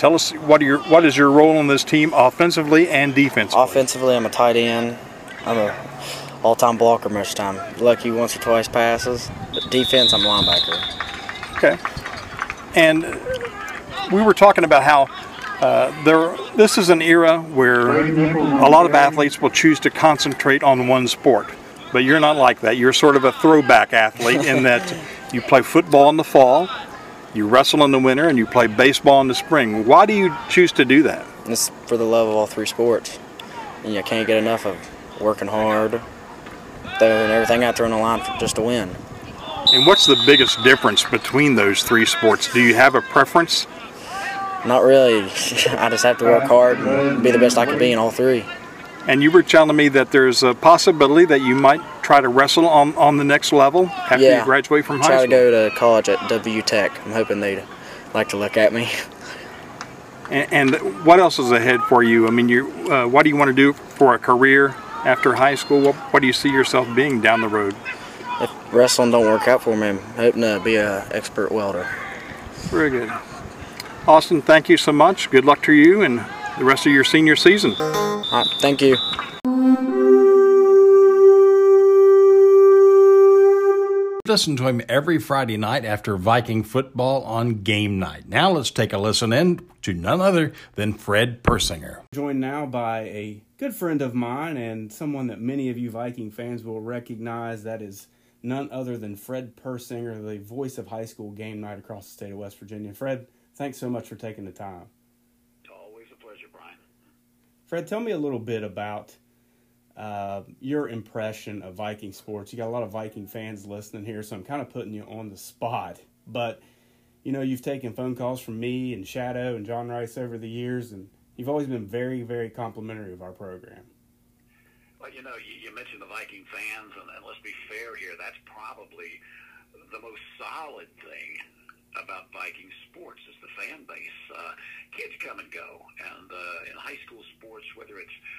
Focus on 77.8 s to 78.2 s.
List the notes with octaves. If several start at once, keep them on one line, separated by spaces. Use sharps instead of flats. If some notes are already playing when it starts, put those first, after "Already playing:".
Already playing: D#3 C4
G#3